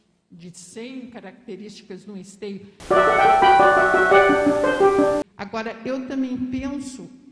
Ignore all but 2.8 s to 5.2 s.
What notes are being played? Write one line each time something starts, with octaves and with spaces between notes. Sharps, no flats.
F#4 D5
E5
A4 F#5
E5 G5
A4
F#4 G5 B5
F#4 D5
F#4 E5
F#4 E5
G4 D5 F#5
D4
D4
C5
G4
D4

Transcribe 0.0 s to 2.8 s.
de 100 características no esteio.